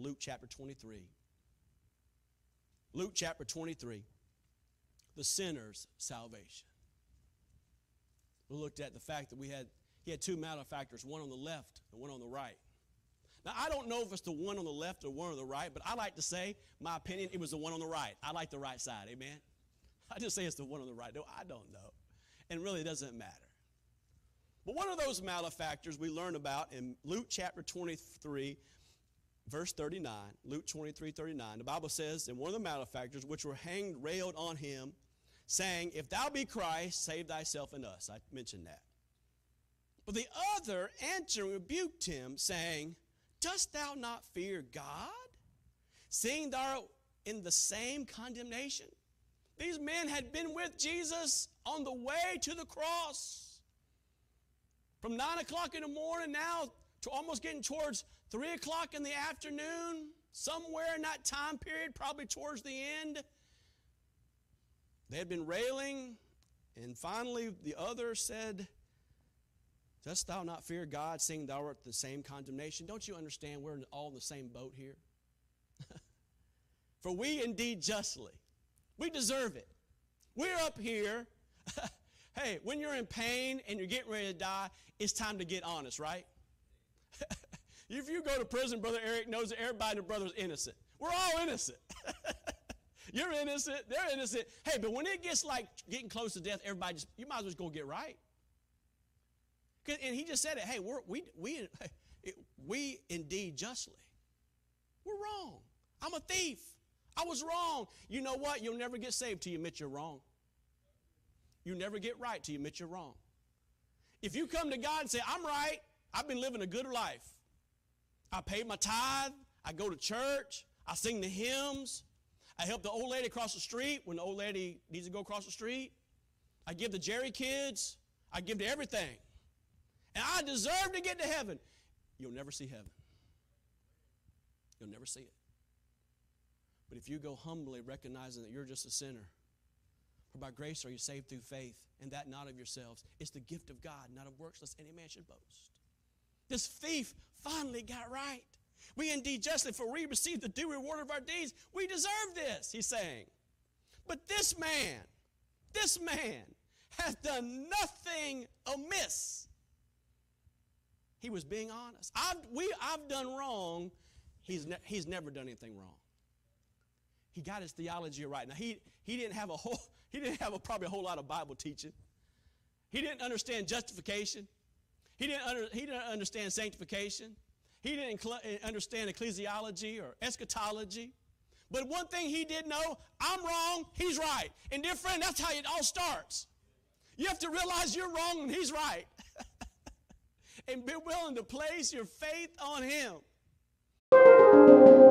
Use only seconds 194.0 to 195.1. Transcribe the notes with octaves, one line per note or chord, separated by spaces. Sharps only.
C5
A#4
G#4
D4
C4
C4